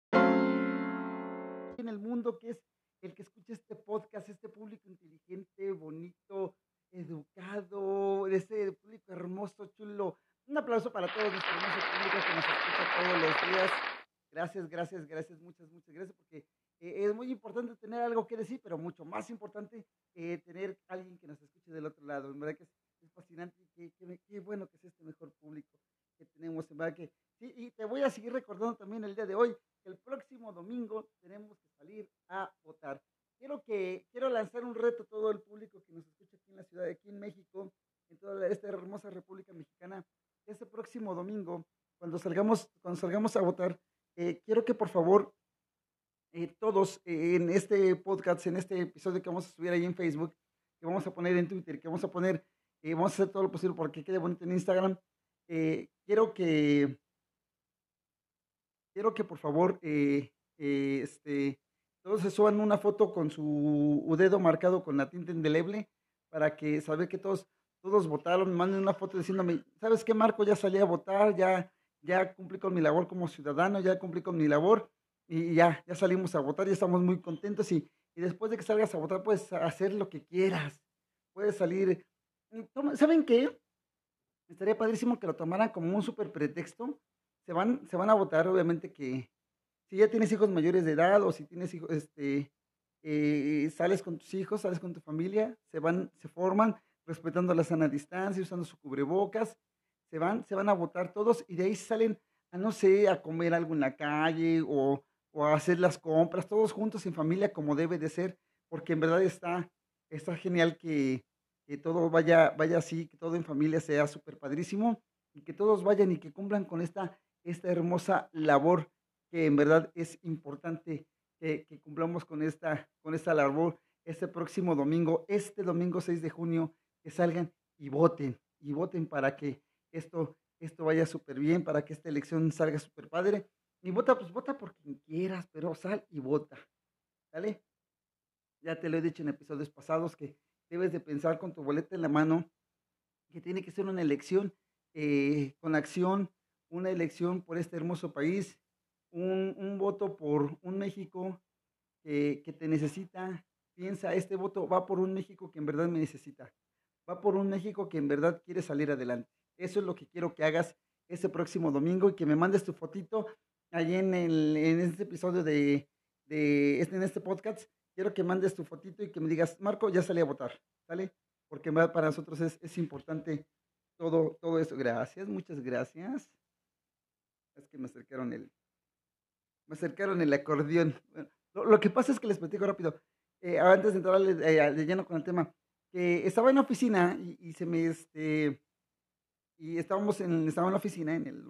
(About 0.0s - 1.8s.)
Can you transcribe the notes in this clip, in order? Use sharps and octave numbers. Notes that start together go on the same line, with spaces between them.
F#3 A3 C4 C#4 F5 C6